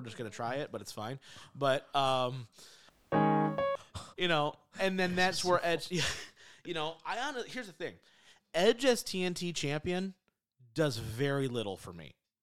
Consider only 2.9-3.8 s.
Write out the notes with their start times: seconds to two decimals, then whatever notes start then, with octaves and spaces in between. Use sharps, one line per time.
3.12 D#3 G#3 C#4 C#5
3.58 C#5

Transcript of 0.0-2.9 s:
just going to try it, but it's fine. But um,